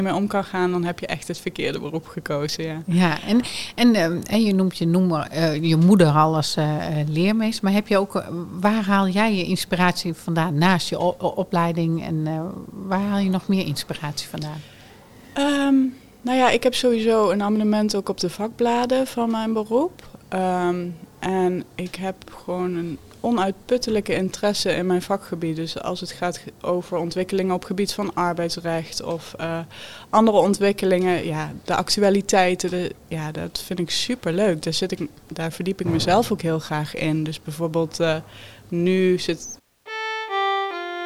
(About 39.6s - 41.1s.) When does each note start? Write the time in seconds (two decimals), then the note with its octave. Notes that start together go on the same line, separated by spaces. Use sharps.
39.87 A4
40.30 G4
40.73 F4